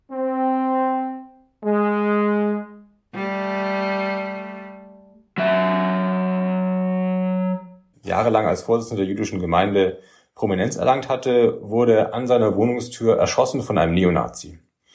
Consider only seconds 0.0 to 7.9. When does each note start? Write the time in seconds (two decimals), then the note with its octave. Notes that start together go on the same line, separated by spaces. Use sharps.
0.11 C4
1.64 G#3
3.15 G3 A3
5.38 F#3 E5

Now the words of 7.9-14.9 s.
jahrelang als Vorsitzender der jüdischen Gemeinde Prominenz erlangt hatte, wurde an seiner Wohnungstür erschossen von einem Neonazi.